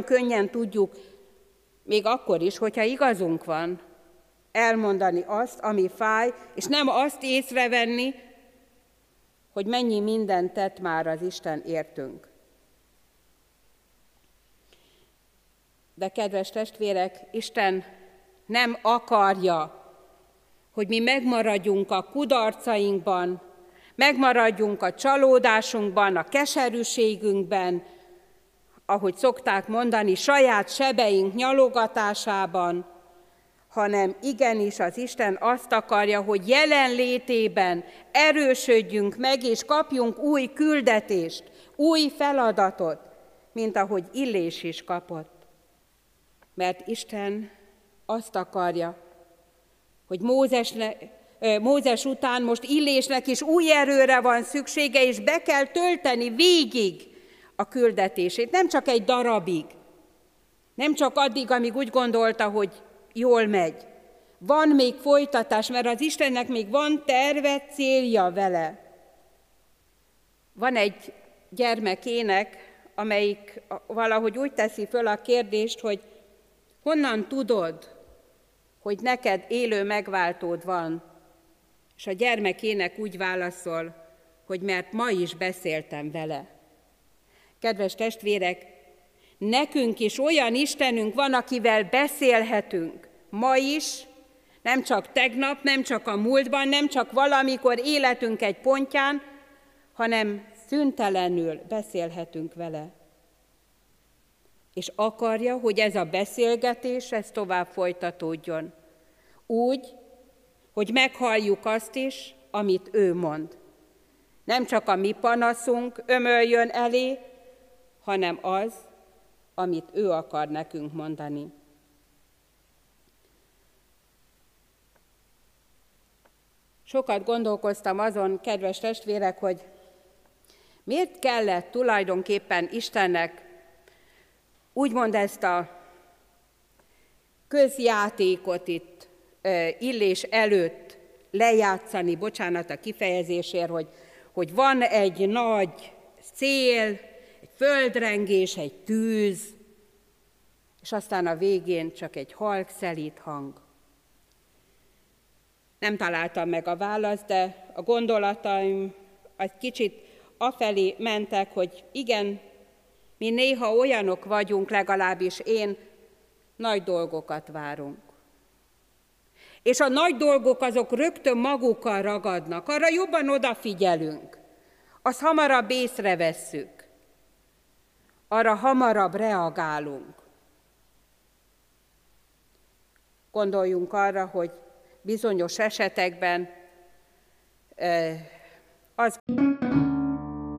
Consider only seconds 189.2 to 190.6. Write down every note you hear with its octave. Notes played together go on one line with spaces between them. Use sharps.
B3
C#4
B3
D2 D3 C#4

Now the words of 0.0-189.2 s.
könnyen tudjuk, még akkor is, hogyha igazunk van, elmondani azt, ami fáj, és nem azt észrevenni, hogy mennyi mindent tett már az Isten értünk. De kedves testvérek, Isten nem akarja, hogy mi megmaradjunk a kudarcainkban, megmaradjunk a csalódásunkban, a keserűségünkben, ahogy szokták mondani, saját sebeink nyalogatásában, hanem igenis az Isten azt akarja, hogy jelenlétében erősödjünk meg, és kapjunk új küldetést, új feladatot, mint ahogy Illés is kapott. Mert Isten azt akarja, hogy Mózesne, Mózes után most Illésnek is új erőre van szüksége, és be kell tölteni végig a küldetését, nem csak egy darabig, nem csak addig, amíg úgy gondolta, hogy jól megy. Van még folytatás, mert az Istennek még van terve, célja vele. Van egy gyermekének, amelyik valahogy úgy teszi föl a kérdést, hogy honnan tudod, hogy neked élő megváltód van? És a gyermekének úgy válaszol, hogy mert ma is beszéltem vele. Kedves testvérek, Nekünk is olyan Istenünk van, akivel beszélhetünk. Ma is, nem csak tegnap, nem csak a múltban, nem csak valamikor életünk egy pontján, hanem szüntelenül beszélhetünk vele. És akarja, hogy ez a beszélgetés, ez tovább folytatódjon. Úgy, hogy meghalljuk azt is, amit ő mond. Nem csak a mi panaszunk ömöljön elé, hanem az, amit ő akar nekünk mondani. Sokat gondolkoztam azon, kedves testvérek, hogy miért kellett tulajdonképpen Istennek úgymond ezt a közjátékot itt illés előtt lejátszani, bocsánat a kifejezésért, hogy, hogy van egy nagy cél, földrengés, egy tűz, és aztán a végén csak egy halk, szelít hang. Nem találtam meg a választ, de a gondolataim egy kicsit afelé mentek, hogy igen, mi néha olyanok vagyunk, legalábbis én, nagy dolgokat várunk. És a nagy dolgok azok rögtön magukkal ragadnak, arra jobban odafigyelünk, azt hamarabb észrevesszük, arra hamarabb reagálunk. Gondoljunk arra, hogy bizonyos esetekben azt